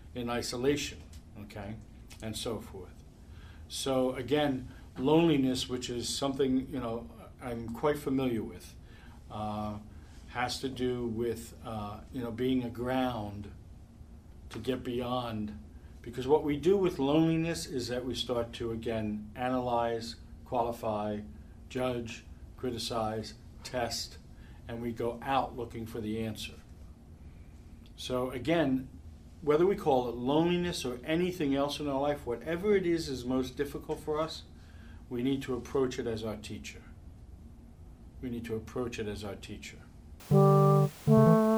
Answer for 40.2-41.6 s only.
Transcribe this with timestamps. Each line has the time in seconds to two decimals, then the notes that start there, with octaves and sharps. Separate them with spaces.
40.31 D3 G3
41.07 D3 A3
41.17 C#3
41.27 E3